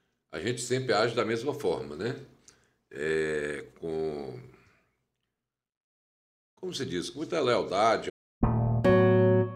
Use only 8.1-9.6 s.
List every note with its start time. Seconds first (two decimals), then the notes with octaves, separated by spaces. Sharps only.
8.43 D#1 A#2 A3
8.84 A2 F#3 B3